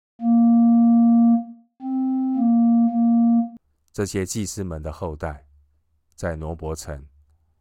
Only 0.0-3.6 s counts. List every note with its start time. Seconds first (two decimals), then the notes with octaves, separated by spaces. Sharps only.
0.21 A#3
1.82 C4
2.36 A#3
2.89 A#3